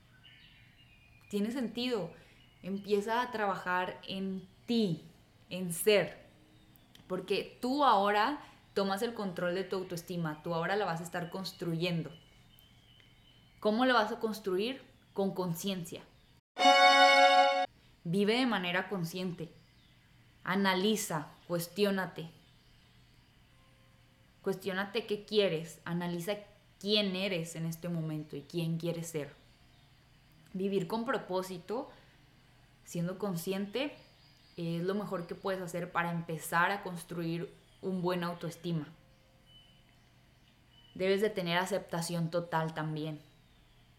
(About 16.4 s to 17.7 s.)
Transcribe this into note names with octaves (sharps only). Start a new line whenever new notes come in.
C#4 F#5